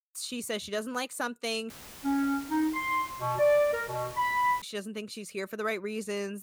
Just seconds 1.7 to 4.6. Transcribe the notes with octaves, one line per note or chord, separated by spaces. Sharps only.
C#4
D#4
C6
B2
D5
A#4
B2
B5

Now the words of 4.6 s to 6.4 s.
She doesn't think she's here for the right reasons.